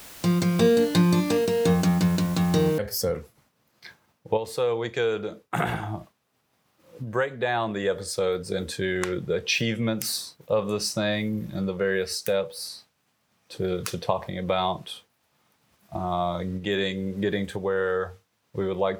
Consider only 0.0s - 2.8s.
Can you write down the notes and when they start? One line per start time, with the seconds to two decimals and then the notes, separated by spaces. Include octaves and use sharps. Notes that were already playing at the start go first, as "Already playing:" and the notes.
0.24 F3
0.42 F3
0.59 A#3
0.77 D4
0.95 F3
1.12 D4
1.30 A#3
1.48 A#3
1.65 F2
1.83 F2
2.01 F2
2.18 F2
2.36 F2
2.54 D#3